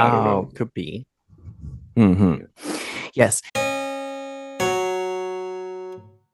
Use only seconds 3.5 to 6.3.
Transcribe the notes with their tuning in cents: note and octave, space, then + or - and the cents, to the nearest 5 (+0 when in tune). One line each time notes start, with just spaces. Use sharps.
C#4 -25 D#5 -20
F#3 +0 C#5 +0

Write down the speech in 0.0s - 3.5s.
Oh, I don't oh, know. could be. Mm-hmm. Yeah. Yes.